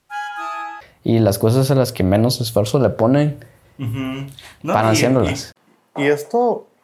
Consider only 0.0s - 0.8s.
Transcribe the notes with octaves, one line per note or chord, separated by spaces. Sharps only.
G#5 B5 F6
E4 G#5 A5 D#6